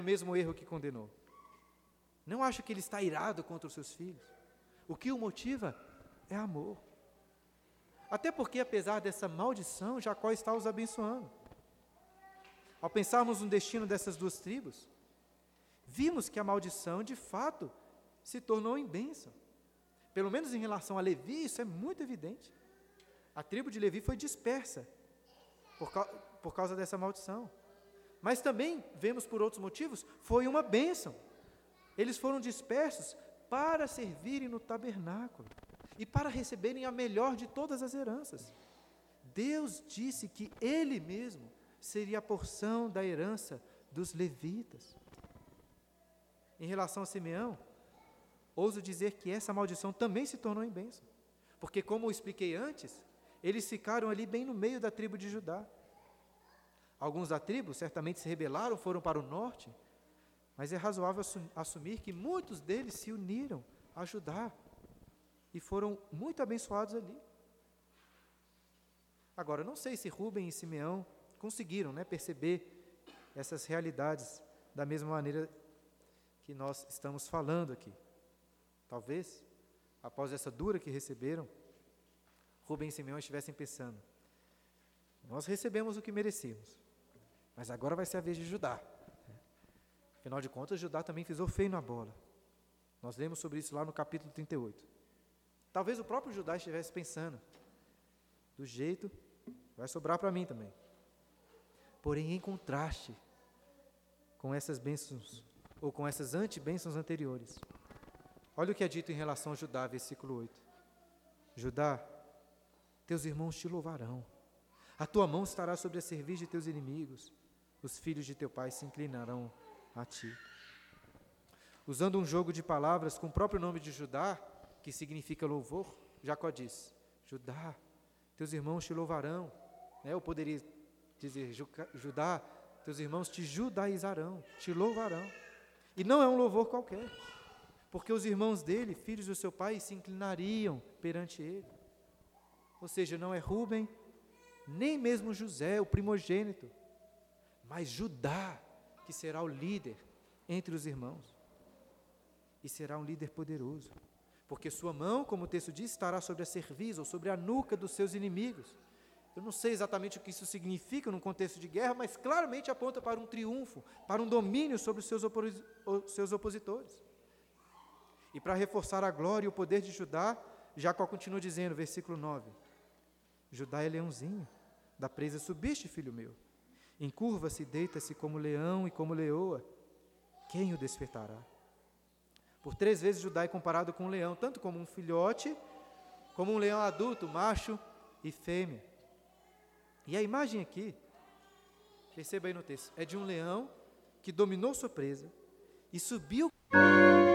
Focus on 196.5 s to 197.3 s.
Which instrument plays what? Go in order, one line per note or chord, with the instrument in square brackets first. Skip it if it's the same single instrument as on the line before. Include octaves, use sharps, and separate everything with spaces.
[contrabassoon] G2 [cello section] F4 C#5 [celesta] A#5 F#6 G#6